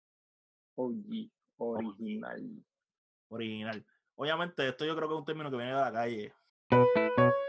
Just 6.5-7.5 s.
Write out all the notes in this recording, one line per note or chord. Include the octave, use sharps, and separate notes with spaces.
B2 B4
A3 E4
B2 C#5